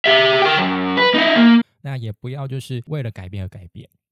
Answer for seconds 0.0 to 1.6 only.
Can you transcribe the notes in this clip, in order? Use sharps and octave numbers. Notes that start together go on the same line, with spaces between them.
G4 E5
A#4 G5
F#2
B4
D#4 E4
A#3